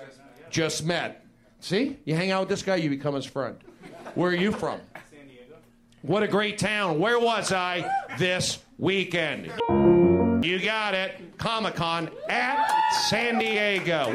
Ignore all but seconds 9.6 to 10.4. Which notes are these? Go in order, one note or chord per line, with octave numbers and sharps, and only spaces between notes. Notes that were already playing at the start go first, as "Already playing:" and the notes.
Already playing: A#4
C#2
F3
F#2
A#3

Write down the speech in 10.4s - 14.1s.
You got it. Comic Con at San Diego.